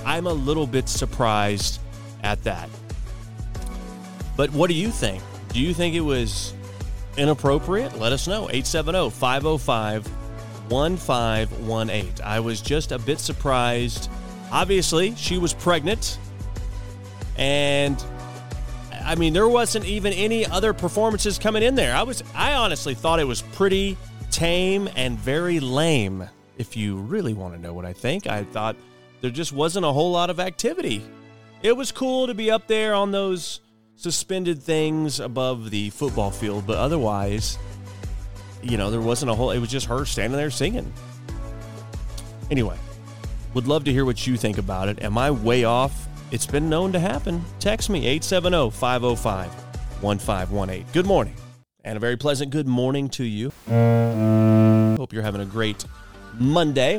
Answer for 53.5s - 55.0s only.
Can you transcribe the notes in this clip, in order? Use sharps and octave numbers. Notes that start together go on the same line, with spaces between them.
A#2
A2